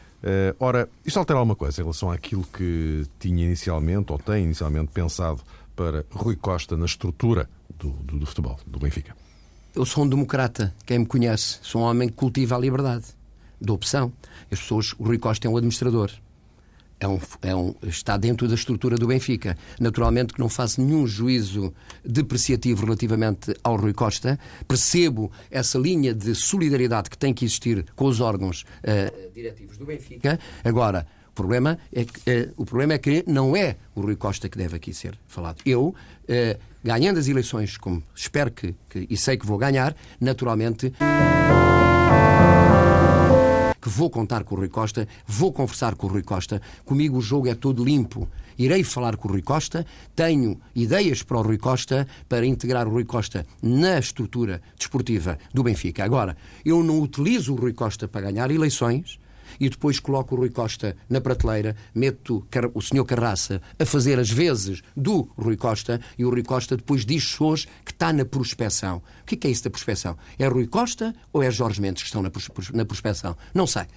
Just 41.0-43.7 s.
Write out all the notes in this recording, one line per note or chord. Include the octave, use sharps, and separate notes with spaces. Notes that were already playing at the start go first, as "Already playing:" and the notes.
Already playing: D3 E4
F1
F1 F4
F1
G1 A3
F2
F2 G3
G1
A3 C4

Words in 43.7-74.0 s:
que vou contar com o Rui Costa, vou conversar com o Rui Costa. Comigo o jogo é todo limpo. Irei falar com o Rui Costa, tenho ideias para o Rui Costa, para integrar o Rui Costa na estrutura desportiva do Benfica. Agora, eu não utilizo o Rui Costa para ganhar eleições, e depois coloco o Rui Costa na prateleira, meto o senhor Carraça a fazer as vezes do Rui Costa e o Rui Costa depois diz hoje que está na prospecção. O que é isso da prospecção? É Rui Costa ou é Jorge Mendes que estão na, na prospecção? Não sei.